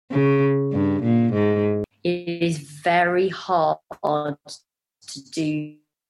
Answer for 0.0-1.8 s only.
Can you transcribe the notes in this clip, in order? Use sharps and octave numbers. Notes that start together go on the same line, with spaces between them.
C#3
G2
A#2
G#2